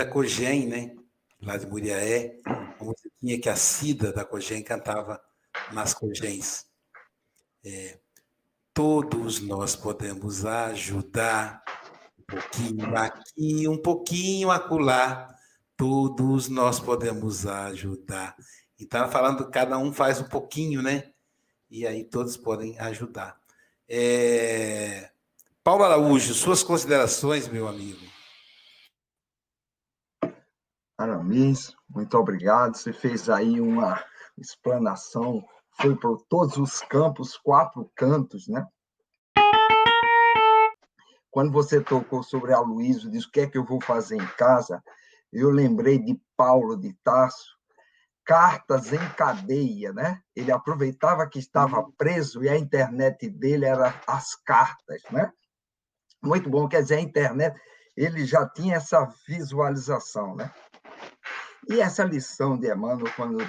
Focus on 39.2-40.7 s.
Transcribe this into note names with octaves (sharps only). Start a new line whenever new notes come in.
G#4
A4
A4
A#4
A#4
A4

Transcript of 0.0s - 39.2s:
Cogem, né? Lá de Muriaé, uma musiquinha que a Cida da Cogem cantava nas Cogens. É, todos nós podemos ajudar, um pouquinho aqui, um pouquinho acolá, todos nós podemos ajudar. Então, falando, cada um faz um pouquinho, né? E aí todos podem ajudar. É... Paulo Araújo, suas considerações, meu amigo. Aramis, muito obrigado. Você fez aí uma explanação, foi por todos os campos, quatro cantos, né?